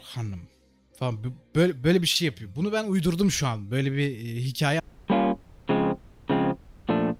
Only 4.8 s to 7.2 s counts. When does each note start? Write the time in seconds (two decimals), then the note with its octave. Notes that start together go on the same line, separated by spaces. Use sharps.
5.10 G3 A#3 C#4 F4
5.69 C#3 F3 G#3 C4
6.30 C#3 F3 G#3 C4
6.89 A#2 F3 A3 D4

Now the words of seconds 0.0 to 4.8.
hanım falan böyle böyle bir şey yapıyor. Bunu ben uydurdum şu an. Böyle bir e, hikaye